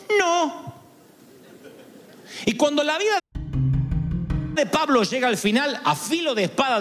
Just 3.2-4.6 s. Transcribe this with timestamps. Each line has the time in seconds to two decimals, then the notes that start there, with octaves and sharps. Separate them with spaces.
3.35 D#3
3.53 C3
3.73 D#3
3.91 D#3
4.11 F3
4.30 D#3